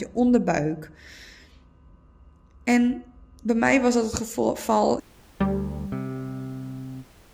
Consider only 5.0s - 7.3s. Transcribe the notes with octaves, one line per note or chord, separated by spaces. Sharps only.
D2 G3
C3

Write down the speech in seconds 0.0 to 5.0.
je onderbuik. En bij mij was dat het geval